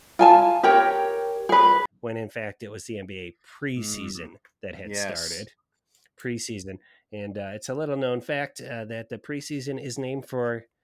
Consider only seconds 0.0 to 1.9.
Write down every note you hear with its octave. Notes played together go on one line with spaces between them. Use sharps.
F4 G#5 A5
G4 A#4 C#5 G5
G#4 B4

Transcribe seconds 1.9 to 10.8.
when in fact it was the NBA preseason that had Yes. started. Preseason, and uh, it's a little known fact uh, that the preseason is named for